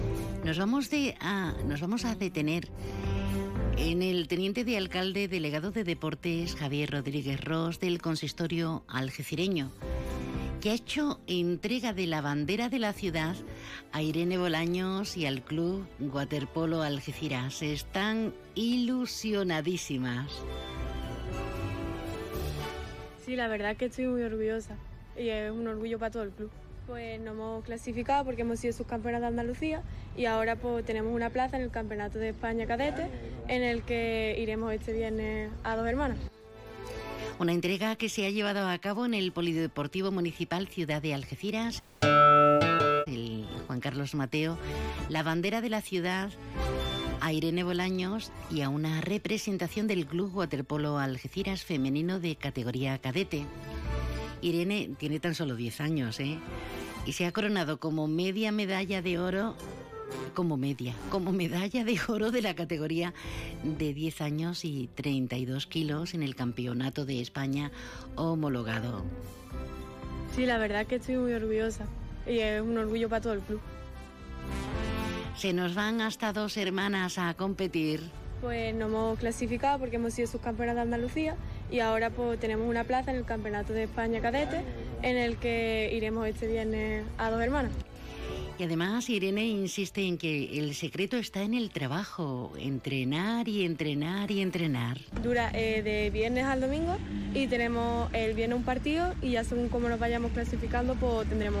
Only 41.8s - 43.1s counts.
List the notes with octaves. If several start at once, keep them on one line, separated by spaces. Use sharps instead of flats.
D3
E3
D3